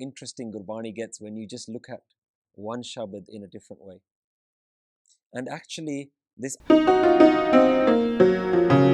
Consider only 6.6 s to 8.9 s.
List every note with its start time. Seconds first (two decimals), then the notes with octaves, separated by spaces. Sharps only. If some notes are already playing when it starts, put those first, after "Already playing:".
6.70 D#4
6.87 F#4
7.03 F4
7.20 D#4
7.53 C4
7.87 A#3
8.20 F#3
8.53 F3
8.70 C#3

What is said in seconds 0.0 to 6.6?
interesting Gurbani gets when you just look at one Shabad in a different way. And actually, this